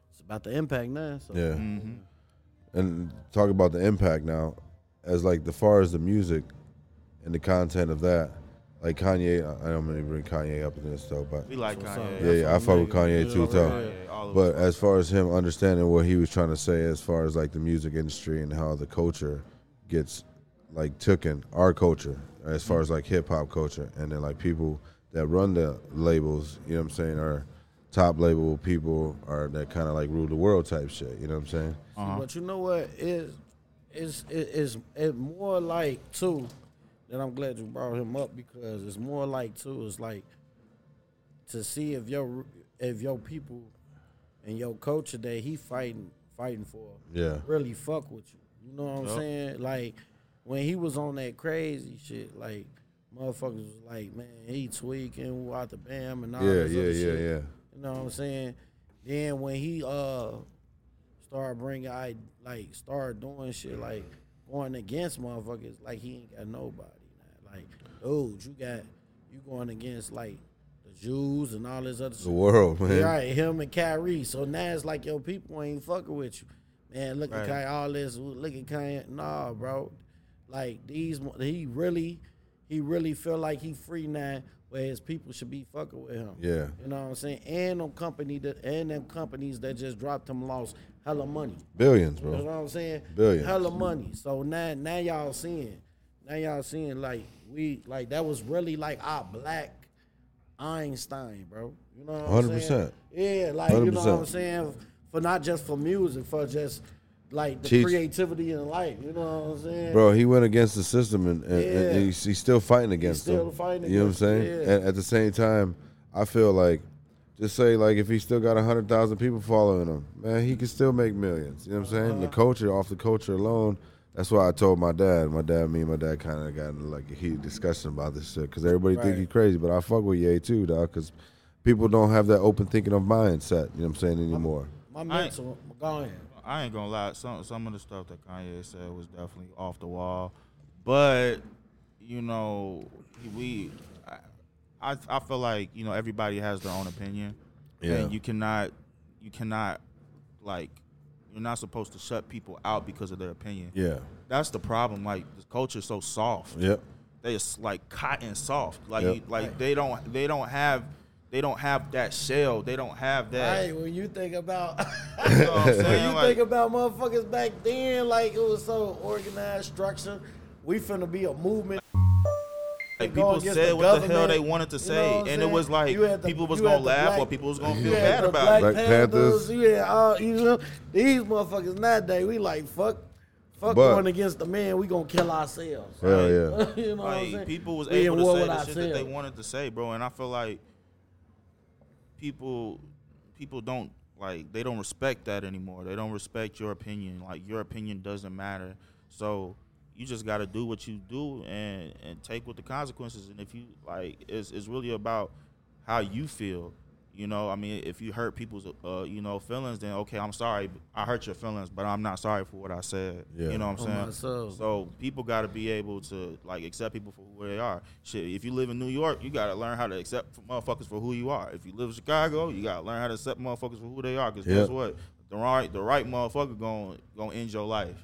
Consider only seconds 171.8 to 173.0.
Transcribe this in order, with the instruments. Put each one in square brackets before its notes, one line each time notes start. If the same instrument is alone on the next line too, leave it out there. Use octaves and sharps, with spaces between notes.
[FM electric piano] F#2
D5
C7